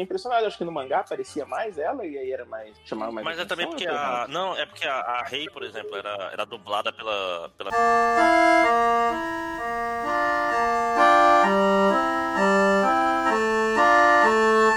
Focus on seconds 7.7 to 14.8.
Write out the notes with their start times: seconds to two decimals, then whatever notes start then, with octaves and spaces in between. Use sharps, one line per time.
7.71 A#3 A5
8.17 E4 F5
8.63 A#3 A#5
9.10 E4
9.57 A#3
10.03 D4 F4
10.50 A#3 A5
10.96 D4 F4 G5
11.43 G3 A#5
11.90 C4 E4
12.36 G3 A5
12.83 C4 E4 G5
13.25 A#5
13.29 A3 A5
13.76 D4 F4 A#5
14.22 A3 A5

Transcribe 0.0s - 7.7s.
impressionado. Acho que no mangá aparecia mais ela e aí era mais, chamava mais Mas é também porque a, não, é porque a, Rei, por exemplo, era, era dublada pela, pela